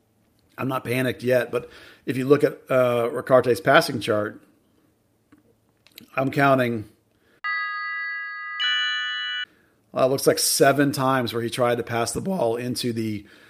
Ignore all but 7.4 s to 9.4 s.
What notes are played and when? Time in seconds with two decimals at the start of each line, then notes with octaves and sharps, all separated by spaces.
7.44 D#6 G#6 B6
8.60 F#6 A6 D7 F#7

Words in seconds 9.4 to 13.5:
Uh, it looks like seven times where he tried to pass the ball into the,